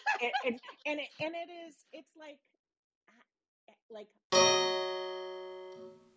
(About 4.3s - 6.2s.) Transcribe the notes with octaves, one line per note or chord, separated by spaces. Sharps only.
F#3 D#5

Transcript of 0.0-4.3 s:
it, it, and it, and it is it's like like